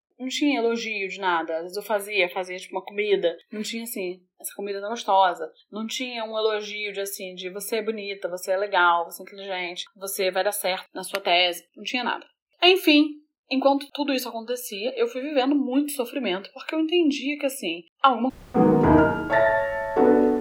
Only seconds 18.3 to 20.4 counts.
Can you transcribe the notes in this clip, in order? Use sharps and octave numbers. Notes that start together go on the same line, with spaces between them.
D#3 F#3 G#3 A#3 B3
D#2 D#3 A#3 D#4 E4 G#4
F6
C#5 E5 A5 A6 A#6
B3 D4 F#4 A4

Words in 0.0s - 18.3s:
Não tinha elogio de nada. Às vezes eu fazia, fazia tipo uma comida. Não tinha assim, essa comida tá gostosa. Não tinha um elogio de assim, de você é bonita, você é legal, você é inteligente, você vai dar certo na sua tese. Não tinha nada. Enfim, enquanto tudo isso acontecia, eu fui vivendo muito sofrimento, porque eu entendia que assim, alguma